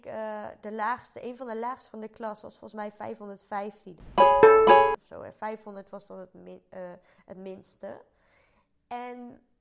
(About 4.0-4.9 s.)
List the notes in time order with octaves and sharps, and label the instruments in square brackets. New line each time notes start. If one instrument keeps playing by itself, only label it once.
[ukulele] G#4 C#5 G#5 B5
[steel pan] A4
[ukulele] G#4 C#5 G#5 B5